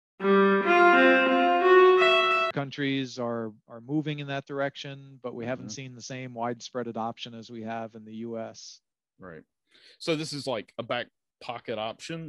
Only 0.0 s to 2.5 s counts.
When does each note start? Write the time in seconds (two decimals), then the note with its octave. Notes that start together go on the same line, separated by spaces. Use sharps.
0.21 G3
0.64 F4
0.96 C4
1.29 F4
1.62 F#4
1.99 E5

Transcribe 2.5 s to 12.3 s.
countries are are moving in that direction, but we haven't Mhm. seen the same widespread adoption as we have in the U.S. Right. So this is like a back pocket option,